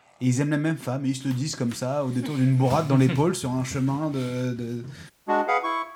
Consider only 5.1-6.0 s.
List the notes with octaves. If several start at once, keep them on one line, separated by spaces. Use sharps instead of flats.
G#3 D4 F#4
G#4 B4 F5 F#5
E4 C#6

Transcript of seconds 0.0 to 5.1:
Et ils aiment la même femme et ils se le disent comme ça au détour d'une bourrade dans l'épaule sur un chemin de, de,